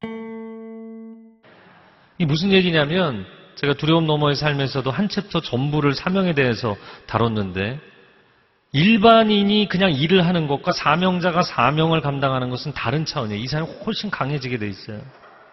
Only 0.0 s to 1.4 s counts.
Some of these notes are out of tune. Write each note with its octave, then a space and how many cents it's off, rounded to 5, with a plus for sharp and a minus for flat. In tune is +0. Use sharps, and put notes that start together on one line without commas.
A3 +35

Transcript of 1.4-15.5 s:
이 무슨 얘기냐면 제가 두려움 너머의 삶에서도 한 챕터 전부를 사명에 대해서 다뤘는데 일반인이 그냥 일을 하는 것과 사명자가 사명을 감당하는 것은 다른 차원이에요. 이 사람이 훨씬 강해지게 돼 있어요.